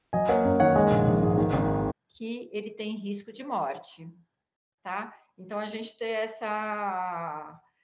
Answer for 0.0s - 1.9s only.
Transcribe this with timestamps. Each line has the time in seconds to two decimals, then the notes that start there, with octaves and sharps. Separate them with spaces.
0.13 F#3 D#5 G#5
0.29 A#3 C#5 F#5
0.44 F#2
0.60 D#3 C#5 F#5
0.76 G#3 D#5 G#5
0.91 A#1
1.07 A#1
1.22 G#2
1.38 D#3
1.53 G#1